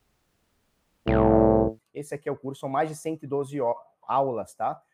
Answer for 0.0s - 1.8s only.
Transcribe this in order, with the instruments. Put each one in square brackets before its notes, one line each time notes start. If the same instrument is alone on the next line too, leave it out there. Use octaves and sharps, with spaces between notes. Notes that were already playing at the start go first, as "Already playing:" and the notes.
[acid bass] C2 [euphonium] A2